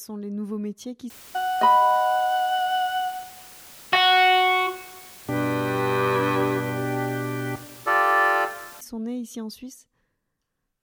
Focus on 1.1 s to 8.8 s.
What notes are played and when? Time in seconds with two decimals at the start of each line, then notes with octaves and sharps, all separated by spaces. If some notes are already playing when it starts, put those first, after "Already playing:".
1.35 F#5
1.61 D#5 B5
3.93 F#4
5.29 G2 B2 D4 G4
7.86 F4 G4 A4 D5